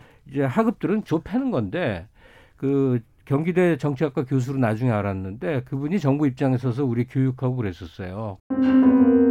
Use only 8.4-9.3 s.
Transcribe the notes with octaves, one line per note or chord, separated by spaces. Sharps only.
C4
C4
B3
A#3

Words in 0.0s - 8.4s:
이제 학급들은 조 패는 건데 그 경기대 정치학과 교수로 나중에 알았는데 그분이 정부 입장에 서서 우리 교육하고 그랬었어요.